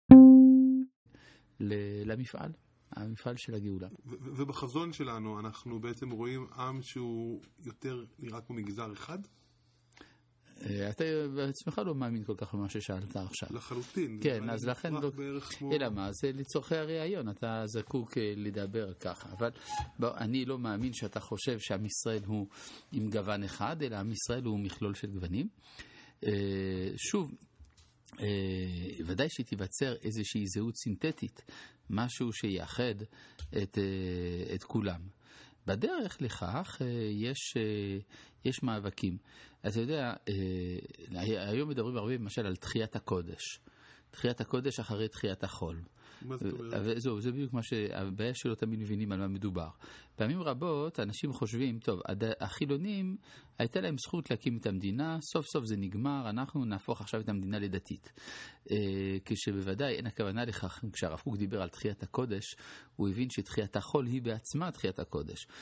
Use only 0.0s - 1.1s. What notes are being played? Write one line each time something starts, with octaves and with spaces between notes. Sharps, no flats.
C4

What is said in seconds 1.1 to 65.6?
למפעל. המפעל של הגאולה. ובחזון שלנו אנחנו בעצם רואים עם שהוא יותר נראה כמו מגזר אחד? אה, אתה בעצמך לא מאמין כל כך למה ששאלת עכשיו. לחלוטין. כן, אז לכן לא... כמו... אלא מה, זה לצורכי הראיון, אתה זקוק אה, לדבר ככה. אבל בוא, אני לא מאמין שאתה חושב שעם ישראל הוא עם גוון אחד, אלא עם ישראל הוא מכלול של גוונים. אה, שוב, ודאי שתיווצר איזושהי זהות סינתטית, משהו שיאחד את, את כולם. בדרך לכך אה, יש, יש מאבקים. אתה יודע, היום מדברים הרבה למשל על תחיית הקודש. תחיית הקודש אחרי תחיית החול. מה זאת אומרת? זהו, זה בדיוק מה שהבעיה שלא תמיד מבינים על מה מדובר. פעמים רבות אנשים חושבים, טוב, החילונים, הייתה להם זכות להקים את המדינה, סוף סוף זה נגמר, אנחנו נהפוך עכשיו את המדינה לדתית. אה, כשבוודאי אין הכוונה לכך, כשהרב קוק דיבר על תחיית הקודש, הוא הבין שתחיית החול היא בעצמה תחיית הקודש.